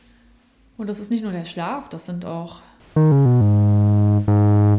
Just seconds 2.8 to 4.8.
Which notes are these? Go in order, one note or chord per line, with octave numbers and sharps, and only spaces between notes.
D#3
C#3
B2
G#2
G#2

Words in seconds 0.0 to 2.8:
und das ist nicht nur der Schlaf, das sind auch